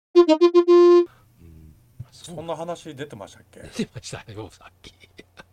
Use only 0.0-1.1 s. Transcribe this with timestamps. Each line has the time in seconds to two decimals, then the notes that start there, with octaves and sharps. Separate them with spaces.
0.15 F4
0.27 D#4
0.40 F4
0.54 F4
0.67 F4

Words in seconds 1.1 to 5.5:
うん。そんな話出てましたっけ？出てましたよさっき。